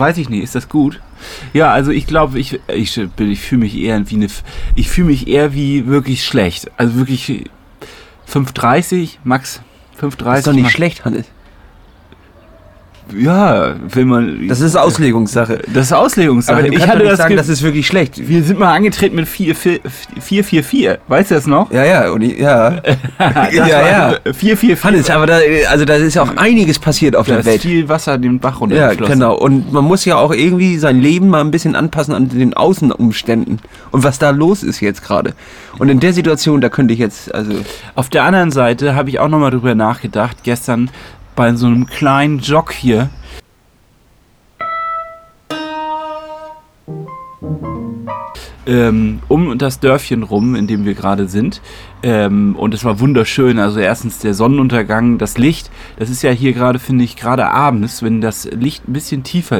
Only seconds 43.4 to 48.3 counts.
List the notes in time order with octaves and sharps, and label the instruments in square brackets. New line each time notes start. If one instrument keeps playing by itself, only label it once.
[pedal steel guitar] E5
[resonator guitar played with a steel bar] D#4
[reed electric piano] D#3 F3 G4
C5 C6
E2 D3 D#3 C4
D#2 A#2 A3 E4 C#5 C6
G#2 B2 A#3
C#5 D#5 A#5 B5 D6 D#6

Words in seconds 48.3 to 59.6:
ähm, um das Dörfchen rum, in dem wir gerade sind. Ähm, und es war wunderschön. Also erstens der Sonnenuntergang, das Licht. Das ist ja hier gerade, finde ich, gerade abends, wenn das Licht ein bisschen tiefer